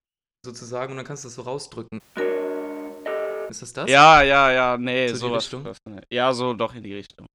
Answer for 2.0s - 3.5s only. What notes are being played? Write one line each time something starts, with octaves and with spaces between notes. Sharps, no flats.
G#3 D4 F#4 A#4 C#5
G4 A4 D#5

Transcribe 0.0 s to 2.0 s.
sozusagen, und dann kannst du das so rausdrücken.